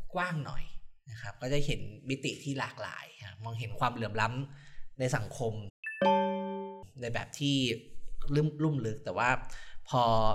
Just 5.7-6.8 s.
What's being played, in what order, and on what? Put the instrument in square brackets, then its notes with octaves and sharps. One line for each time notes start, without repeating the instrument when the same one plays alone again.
[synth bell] A6 E7
[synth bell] G3 G4 [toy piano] C#5 A5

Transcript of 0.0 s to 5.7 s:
กว้างหน่อยนะครับ ก็จะเห็นมิติที่หลากหลายนะมองเห็นความเหลื่อมล้ำในสังคม